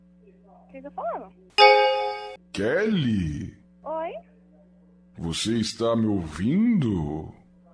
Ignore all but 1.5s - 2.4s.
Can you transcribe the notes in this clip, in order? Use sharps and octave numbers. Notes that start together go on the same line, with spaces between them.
G#4 C5 F#5 G#5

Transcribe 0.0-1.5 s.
Quem tá falando?